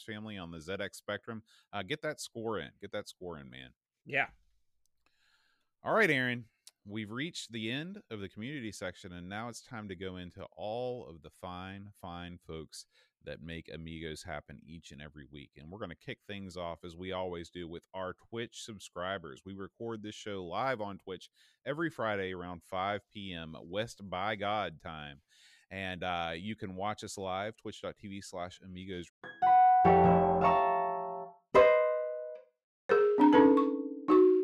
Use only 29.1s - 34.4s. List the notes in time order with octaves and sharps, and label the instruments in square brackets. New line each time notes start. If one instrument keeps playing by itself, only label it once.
[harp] G#6
F#5 B5
F2 G4 A4 C#5 E5
F1 E5
E5 F5 A5 A#5 C#6 E6
[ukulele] B4 C5 D#5
[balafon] G#4 A#4 C5
C4 D4 A#5
C#4 D#4 A4 B4 A5
C#6
D#4 F#4 C#6